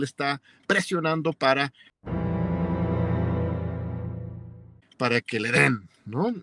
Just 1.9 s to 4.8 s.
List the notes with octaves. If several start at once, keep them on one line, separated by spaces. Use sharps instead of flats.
B1 F2 A#2 E3 F3 G3